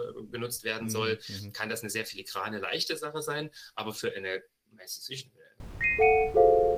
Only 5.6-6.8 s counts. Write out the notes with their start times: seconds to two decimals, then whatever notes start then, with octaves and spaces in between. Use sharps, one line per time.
5.81 A#6 C7 D#7
5.99 A4 F5 F#5 C#7 D#7
6.34 F4 F#4 G#4 A4 C5 F5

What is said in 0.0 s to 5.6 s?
benutzt werden soll, mhm. kann das eine sehr filigrane, leichte Sache sein. Aber für eine, weiß ich,